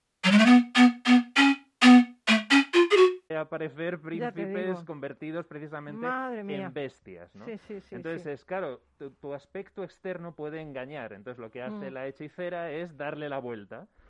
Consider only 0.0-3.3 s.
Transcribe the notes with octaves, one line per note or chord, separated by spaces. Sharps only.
F#3
G#3
A3
B3
B3
B3
C#4
B3
A3
C#4
F4
G#4
F#4